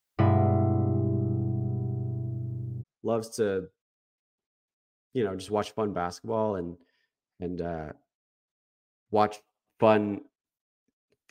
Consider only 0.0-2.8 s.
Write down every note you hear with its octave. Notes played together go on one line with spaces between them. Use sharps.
G2 B2 G3 G#3 E4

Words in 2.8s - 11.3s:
loves to, you know, just watch fun basketball and and uh watch fun